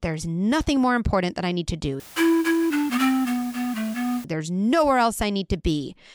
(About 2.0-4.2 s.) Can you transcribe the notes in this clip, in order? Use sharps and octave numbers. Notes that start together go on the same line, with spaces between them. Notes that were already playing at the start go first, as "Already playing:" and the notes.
E4
E4
D4
B3
C4
B3
B3
A3
B3